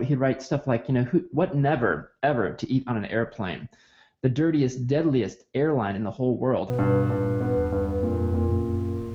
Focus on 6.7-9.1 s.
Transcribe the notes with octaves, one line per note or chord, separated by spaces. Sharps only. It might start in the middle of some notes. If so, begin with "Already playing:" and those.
Already playing: B2 B3
G2
G2 A#2
B3
E2
G2
F2 A#2
A#2
F#2